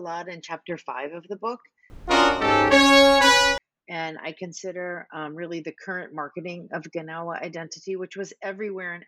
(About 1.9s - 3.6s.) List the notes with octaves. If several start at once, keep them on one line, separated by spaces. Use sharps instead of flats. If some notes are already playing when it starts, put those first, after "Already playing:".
C#4 D4 F4 F#4 A#4 D#5
G#2 C#4 D#4 G4 A4
C#4 C#5
C#4 B4